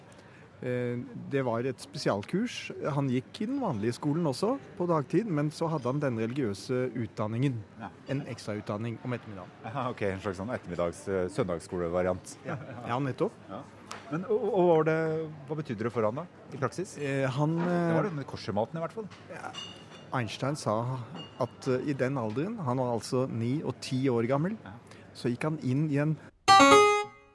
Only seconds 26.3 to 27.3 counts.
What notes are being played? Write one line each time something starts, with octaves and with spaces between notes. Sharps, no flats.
G4
C#4
G#4